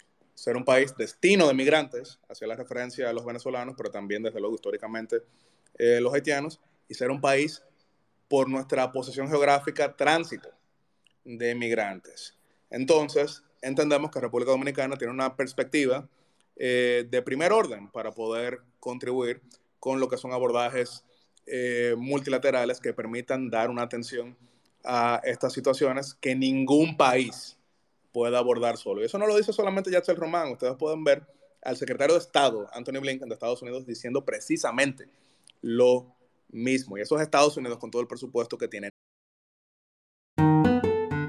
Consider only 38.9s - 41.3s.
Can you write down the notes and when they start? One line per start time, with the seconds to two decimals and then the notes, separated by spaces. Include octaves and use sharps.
40.38 D#3
40.64 B3
40.84 A4
41.11 D3